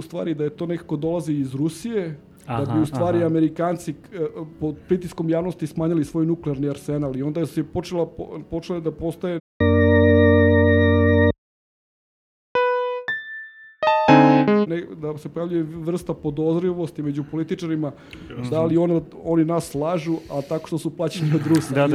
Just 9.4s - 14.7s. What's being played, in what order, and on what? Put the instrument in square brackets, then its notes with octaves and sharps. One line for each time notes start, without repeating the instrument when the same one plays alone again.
[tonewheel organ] F#2 A#3 D4 A#4 D5 A#6
[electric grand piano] B4
A6
D#5 A5
D3 C4 D#4 G#5
G#3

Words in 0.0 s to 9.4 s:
stvari da je to nekako dolazi iz Rusije, da Aha, bi u stvari aha. Amerikanci e, pod pritiskom javnosti smanjili svoj nuklearni arsenal i onda se počela po- počela da postaje